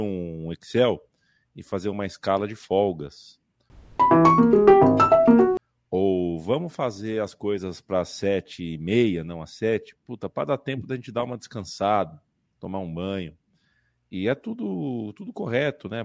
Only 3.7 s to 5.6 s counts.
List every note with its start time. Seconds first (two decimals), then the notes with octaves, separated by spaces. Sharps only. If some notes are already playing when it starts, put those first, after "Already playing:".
4.00 B5
4.11 E3
4.25 C#6
4.38 A#3
4.53 G#3
4.67 G4
4.81 G#1
5.00 E6
5.12 E5
5.27 A#3
5.39 F#4